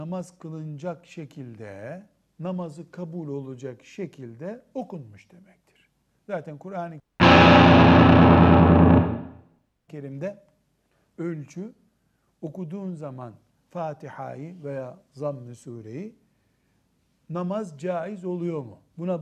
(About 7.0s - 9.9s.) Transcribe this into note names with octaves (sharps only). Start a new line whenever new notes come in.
F2 A#2 E3 C4 D4